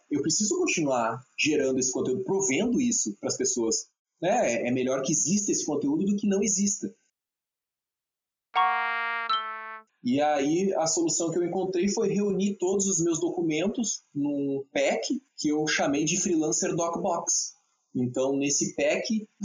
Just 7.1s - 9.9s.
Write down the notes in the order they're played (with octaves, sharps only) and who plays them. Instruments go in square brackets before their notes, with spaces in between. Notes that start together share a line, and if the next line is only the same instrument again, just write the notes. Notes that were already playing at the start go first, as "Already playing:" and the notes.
[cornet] A#3 [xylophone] F#5 A#5 C#6
[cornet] A3 [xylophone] E6 G7